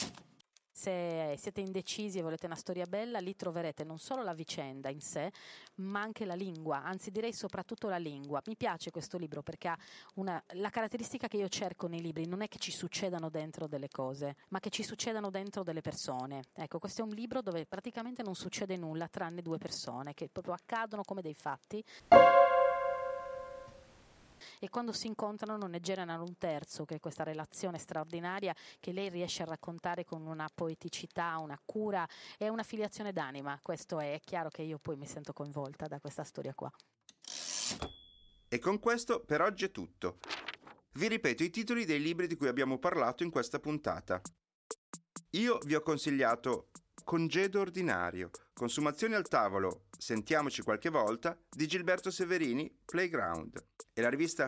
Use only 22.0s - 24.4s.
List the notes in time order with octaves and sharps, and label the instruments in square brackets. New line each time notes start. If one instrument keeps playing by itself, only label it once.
[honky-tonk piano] C5 C#5 F5